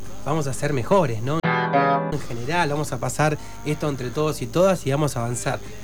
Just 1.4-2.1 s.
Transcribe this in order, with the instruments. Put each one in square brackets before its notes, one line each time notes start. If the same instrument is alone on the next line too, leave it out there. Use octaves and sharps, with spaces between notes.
[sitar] B2 [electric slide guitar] E3 G#3 B3 D4 G4
[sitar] C#3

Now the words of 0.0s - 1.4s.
vamos a ser mejores, ¿no?